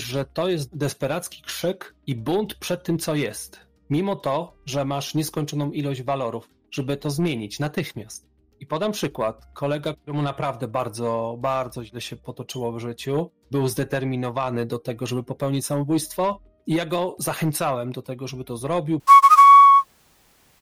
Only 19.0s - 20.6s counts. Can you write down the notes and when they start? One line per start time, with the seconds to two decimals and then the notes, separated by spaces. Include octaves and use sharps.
19.08 C#6
19.23 C#6
19.30 D#6
19.37 C#6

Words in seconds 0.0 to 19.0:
że to jest desperacki krzyk i bunt przed tym, co jest. Mimo to, że masz nieskończoną ilość walorów, żeby to zmienić natychmiast. I podam przykład. Kolega, któremu naprawdę bardzo, bardzo źle się potoczyło w życiu, był zdeterminowany do tego, żeby popełnić samobójstwo. I ja go zachęcałem do tego, żeby to zrobił